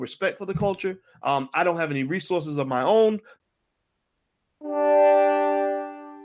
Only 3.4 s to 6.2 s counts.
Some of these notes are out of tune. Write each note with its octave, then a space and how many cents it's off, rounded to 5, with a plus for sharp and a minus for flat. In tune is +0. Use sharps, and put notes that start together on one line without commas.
D4 +0 G4 +0